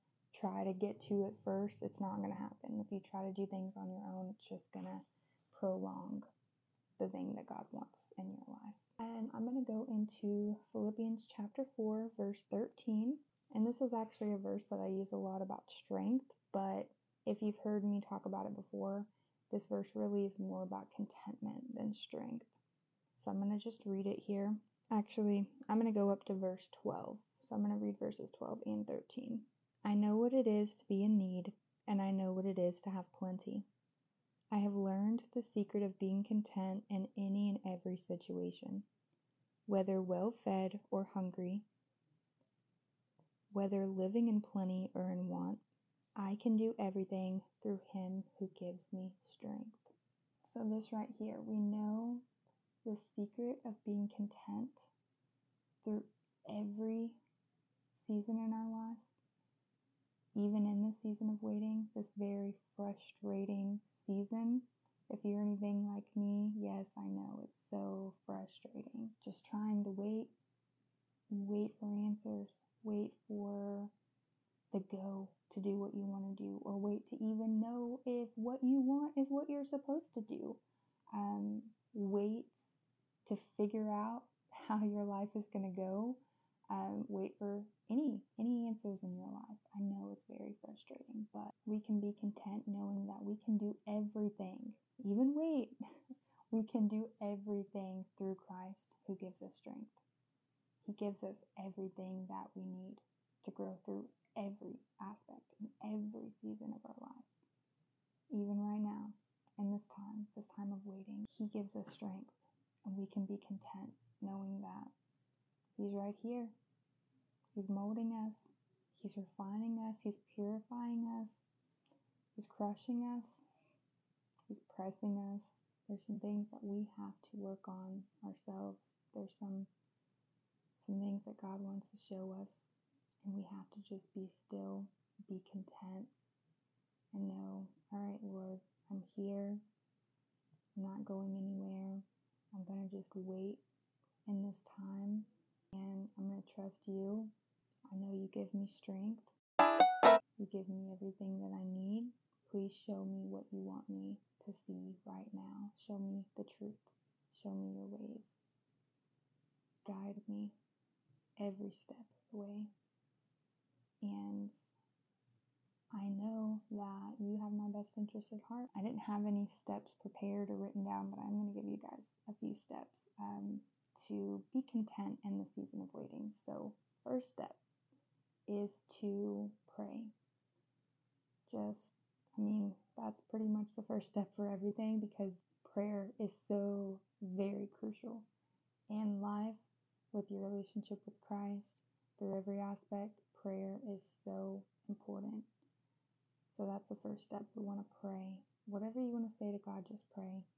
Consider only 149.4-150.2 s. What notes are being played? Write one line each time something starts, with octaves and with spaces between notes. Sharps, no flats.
D4 E4 G#4
F#5
A3 C4 A#4 B4 E5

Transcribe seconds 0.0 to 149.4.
try to get to it first. It's not going to happen. If you try to do things on your own, it's just going to prolong the thing that God wants in your life. And I'm going to go into Philippians chapter 4, verse 13. And this is actually a verse that I use a lot about strength, but if you've heard me talk about it before, this verse really is more about contentment than strength. So I'm going to just read it here. Actually, I'm going to go up to verse 12. So I'm going to read verses 12 and 13. I know what it is to be in need, and I know what it is to have plenty. I have learned the secret of being content in any and every situation, whether well fed or hungry, whether living in plenty or in want. I can do everything through Him who gives me strength. So, this right here, we know the secret of being content through every season in our life even in this season of waiting, this very frustrating season. If you're anything like me, yes, I know it's so frustrating. Just trying to wait wait for answers, wait for the go to do what you want to do, or wait to even know if what you want is what you're supposed to do. Um, wait to figure out how your life is going to go. Um, wait for any any answers in your life. I know it's very frustrating, but we can be content knowing that we can do everything. Even wait, we can do everything through Christ who gives us strength. He gives us everything that we need to grow through every aspect in every season of our life. Even right now, in this time, this time of waiting, He gives us strength and we can be content knowing that He's right here. He's molding us, He's refining us, He's purifying us, He's crushing us, He's pressing us. There's some things that we have to work on ourselves. There's some some things that God wants to show us and we have to just be still, be content, and know, all right, Lord, I'm here. I'm not going anywhere. I'm going to just wait in this time and I'm going to trust you. I know you give me strength.